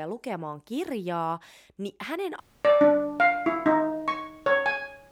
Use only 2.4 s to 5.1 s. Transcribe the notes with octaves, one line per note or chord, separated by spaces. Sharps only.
D5
D4
F5
E4
D#4
C#6
C#5
G#5